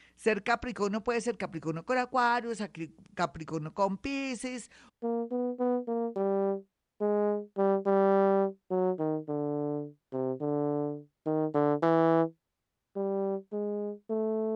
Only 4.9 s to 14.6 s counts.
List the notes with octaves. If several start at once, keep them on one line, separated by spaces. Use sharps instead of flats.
A#3
B3
B3
A#3
G3
G#3
G3
G3
F#3
D#3
D3
C3
D3
D#3
D3
E3
G3
G#3
A3